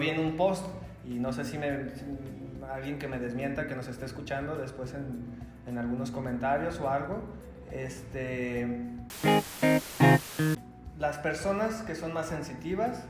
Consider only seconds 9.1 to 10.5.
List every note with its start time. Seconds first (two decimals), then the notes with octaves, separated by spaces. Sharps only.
9.24 D#3 G#3 C4 G#4
9.63 D#3 C4 D#4
10.00 C3 D#3 C4 F4 G#4
10.39 D#3